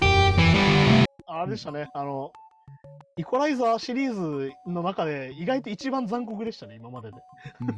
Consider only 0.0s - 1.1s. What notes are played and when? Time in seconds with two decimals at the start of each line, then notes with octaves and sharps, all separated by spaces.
0.02 E1 F#2 G4
0.38 E3
0.54 G3 B3
0.67 D3
0.87 C3 A3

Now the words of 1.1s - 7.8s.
あれでしたね、あの、イコライザーシリーズの中で意外と一番残酷でしたね、今までで。